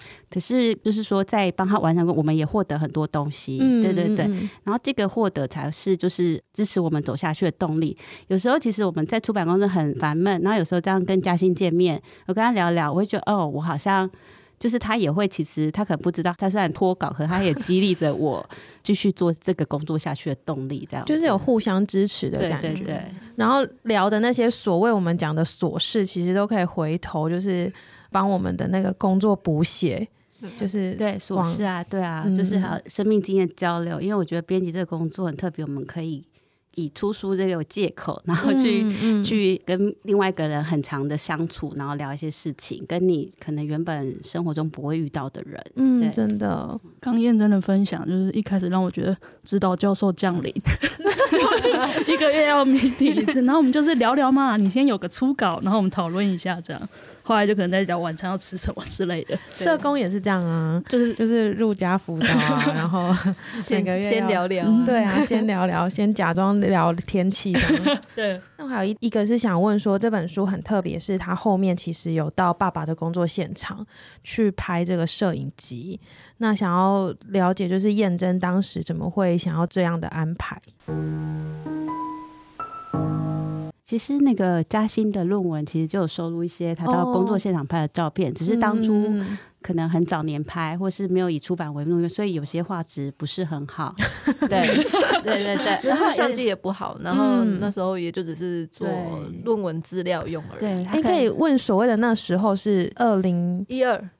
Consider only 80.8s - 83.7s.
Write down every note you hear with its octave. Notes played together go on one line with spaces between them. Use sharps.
D#2
D#4
B5
E6
G#1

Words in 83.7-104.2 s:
其实那个嘉欣的论文其实就有收录一些他到工作现场拍的照片，哦、只是当初可能很早年拍，或是没有以出版为目的，所以有些画质不是很好。对对对对，然后相机也不好，然后那时候也就只是做论文资料用而已。对，你可以问所谓的那时候是二零一二。